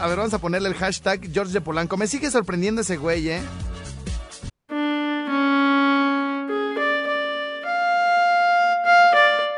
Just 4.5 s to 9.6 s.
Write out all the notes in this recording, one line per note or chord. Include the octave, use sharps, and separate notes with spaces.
D4
C#4
G#4
D5
D5
F5
F5
D5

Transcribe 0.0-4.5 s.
A ver, vamos a ponerle el hashtag George de Polanco. Me sigue sorprendiendo ese güey, ¿eh?